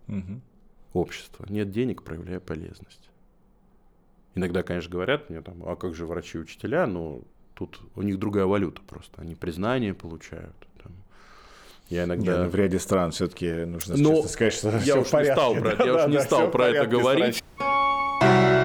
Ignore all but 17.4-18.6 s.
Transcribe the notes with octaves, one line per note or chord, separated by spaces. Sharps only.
C#4 C#6
C2 F#3 G3 F#4 E5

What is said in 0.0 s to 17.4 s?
Мгм. Общество. Нет денег, проявляя полезность. Иногда, конечно, говорят мне там, а как же врачи и учителя, ну, Тут у них другая валюта просто. Они признание получают. Я иногда... Не, ну, в ряде стран все-таки нужно Но сказать, что я уж не стал про, я уж не стал про это говорить.